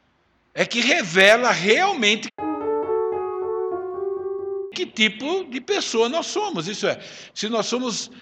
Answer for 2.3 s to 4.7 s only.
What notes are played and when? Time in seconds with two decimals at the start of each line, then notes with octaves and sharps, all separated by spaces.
2.38 D#4 G#4
2.52 D4
2.61 A4
2.83 F#4 A4
3.12 G#4
3.42 A4
3.71 F4
3.94 G4
4.17 G4
4.39 G4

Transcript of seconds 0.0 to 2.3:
é que revela realmente